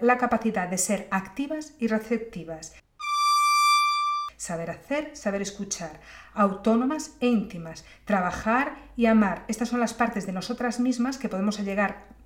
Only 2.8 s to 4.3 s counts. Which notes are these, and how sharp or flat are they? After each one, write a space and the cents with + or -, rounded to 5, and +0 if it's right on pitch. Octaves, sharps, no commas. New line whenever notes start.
D6 +0